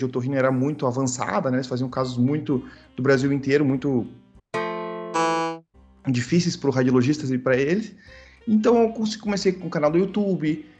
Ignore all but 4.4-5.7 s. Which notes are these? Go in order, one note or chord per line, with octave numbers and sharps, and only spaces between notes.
F3 A3
E3